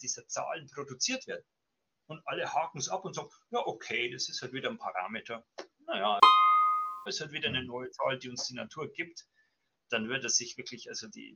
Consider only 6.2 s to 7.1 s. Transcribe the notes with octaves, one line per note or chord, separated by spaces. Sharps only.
C6 D#6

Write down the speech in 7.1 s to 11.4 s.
ist halt wieder eine mhm. neue Zahl, die uns die Natur gibt. Dann würde er sich wirklich also die,